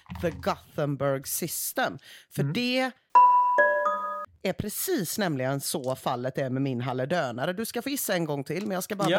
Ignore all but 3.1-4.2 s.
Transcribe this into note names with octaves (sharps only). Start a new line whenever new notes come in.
B5
D5
D#6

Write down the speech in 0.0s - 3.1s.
the Gothenburg system. För det